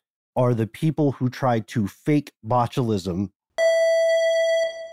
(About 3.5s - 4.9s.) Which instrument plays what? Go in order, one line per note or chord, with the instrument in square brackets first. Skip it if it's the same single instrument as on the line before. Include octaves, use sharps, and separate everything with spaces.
[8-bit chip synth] E5